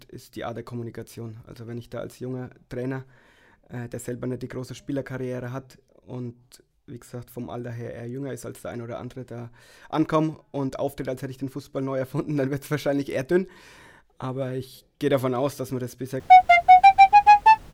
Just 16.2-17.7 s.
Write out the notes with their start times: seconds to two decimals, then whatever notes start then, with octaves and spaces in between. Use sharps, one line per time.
16.30 F#5
16.49 F5
16.68 F#5
16.83 G5
16.98 G5
17.13 G#5
17.26 G#5
17.46 A5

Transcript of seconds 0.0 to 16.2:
ist die Art der Kommunikation. Also wenn ich da als junger Trainer, äh, der selber nicht die große Spielerkarriere hat und wie gesagt, vom Alter her eher jünger ist als der ein oder andere da ankomme und auftritt, als hätte ich den Fußball neu erfunden, dann wird es wahrscheinlich eher dünn. Aber ich gehe davon aus, dass wir das bisher